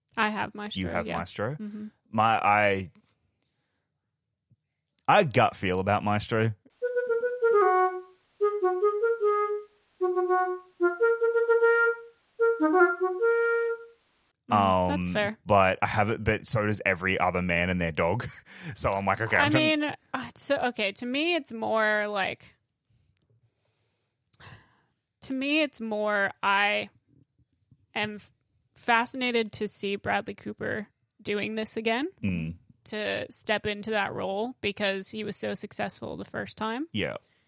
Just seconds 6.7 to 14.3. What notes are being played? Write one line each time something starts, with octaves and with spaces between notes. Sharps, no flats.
B4
B4
A#4
B4
A#4
G#4
F#4
G#4
F#4
G#4
A#4
G#4
F#4
F#4
F#4
F4
A#4
A#4
A#4
A#4
A#4
A#4
D#4
F#4
F4
F#4
A#4